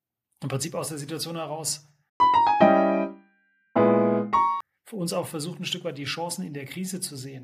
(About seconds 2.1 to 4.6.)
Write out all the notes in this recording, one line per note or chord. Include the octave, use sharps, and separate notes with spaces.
B5
A#5
G#5
G3 C#4 E4 D#5 G5
A#2 G#3 B3 E4
A#5 C#6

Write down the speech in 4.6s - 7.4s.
für uns auch versucht, ein Stück weit die Chancen in der Krise zu sehen.